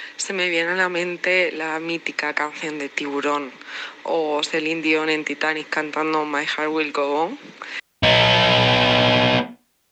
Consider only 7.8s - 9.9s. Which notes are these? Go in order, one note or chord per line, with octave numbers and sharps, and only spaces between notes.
B3 D#4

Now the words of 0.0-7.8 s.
se me viene a la mente la mítica canción de Tiburón o Celine Dion en Titanic cantando My Heart Will Go On.